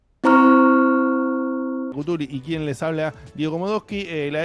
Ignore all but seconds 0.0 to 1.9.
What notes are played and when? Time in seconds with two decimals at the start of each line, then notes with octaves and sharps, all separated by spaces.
0.24 C4 E4 C5 A#5 C#6 F6